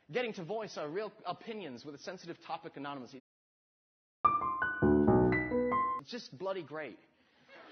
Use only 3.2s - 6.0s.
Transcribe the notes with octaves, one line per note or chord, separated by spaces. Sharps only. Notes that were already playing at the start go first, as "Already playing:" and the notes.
D6
C6
F#6
D2
B1
B6
B3
C6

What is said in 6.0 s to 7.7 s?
It's just bloody great.